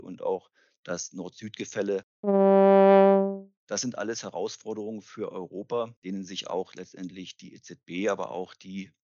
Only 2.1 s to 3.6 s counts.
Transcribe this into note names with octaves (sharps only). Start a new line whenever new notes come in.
G3